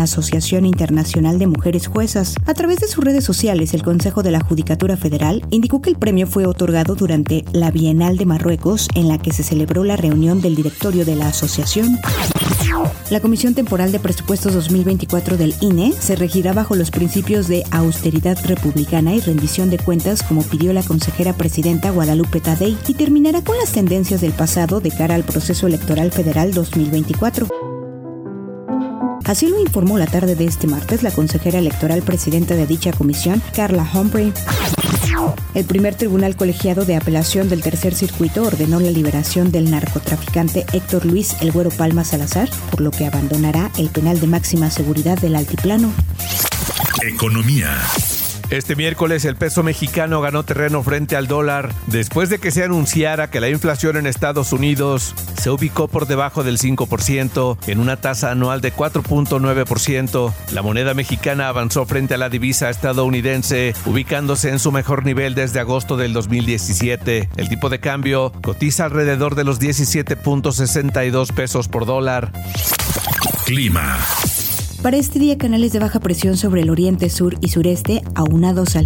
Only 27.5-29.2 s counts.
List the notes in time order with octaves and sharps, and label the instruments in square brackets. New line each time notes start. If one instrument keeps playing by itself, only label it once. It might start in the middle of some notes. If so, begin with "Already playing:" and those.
Already playing: [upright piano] E4 [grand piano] B4
[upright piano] C3
B3
E4
G3
B3
[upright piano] A3 [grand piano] C4
[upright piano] A3
[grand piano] B3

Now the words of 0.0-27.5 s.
Asociación Internacional de Mujeres Juezas. A través de sus redes sociales, el Consejo de la Judicatura Federal indicó que el premio fue otorgado durante la Bienal de Marruecos, en la que se celebró la reunión del directorio de la asociación. La Comisión Temporal de Presupuestos 2024 del INE se regirá bajo los principios de austeridad republicana y rendición de cuentas como pidió la consejera presidenta Guadalupe Tadei y terminará con las tendencias del pasado de cara al proceso electoral federal 2024.